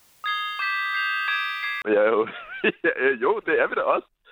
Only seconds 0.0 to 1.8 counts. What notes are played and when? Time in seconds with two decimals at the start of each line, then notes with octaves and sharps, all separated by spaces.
0.24 D#6 G#6 C7 G7
0.59 D6 G6 B6
0.94 G6 C7 F7
1.28 D6 G#6 D7
1.63 D6 G#6 C7